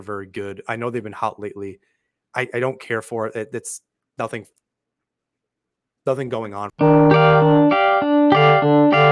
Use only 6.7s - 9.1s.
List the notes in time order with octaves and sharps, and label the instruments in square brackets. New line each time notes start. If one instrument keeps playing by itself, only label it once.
[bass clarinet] D#3 [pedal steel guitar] D4
[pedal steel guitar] G4 D5 F5
D4
G4 D5 F5
D4
[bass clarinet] D3 [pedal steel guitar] G4 D5 F5
[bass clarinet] D3 [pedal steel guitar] D4
[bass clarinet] D3 [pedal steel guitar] G4 D5 F5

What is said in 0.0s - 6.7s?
very good. I know they've been hot lately. I, I don't care for it. it. It's nothing. Nothing going on